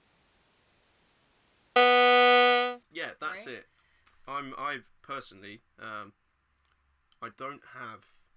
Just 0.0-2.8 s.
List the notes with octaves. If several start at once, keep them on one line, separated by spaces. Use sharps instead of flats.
B3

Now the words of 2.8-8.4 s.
Yeah, that's Right? it. I'm I personally um I don't have